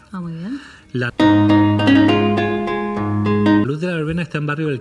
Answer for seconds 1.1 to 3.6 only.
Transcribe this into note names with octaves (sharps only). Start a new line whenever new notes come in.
G#2 D#4
G#2 D#4
G#2 D#4
C#4
D#4
G#3 F4
G#3 F4
G#3
G#2
G#3
D#4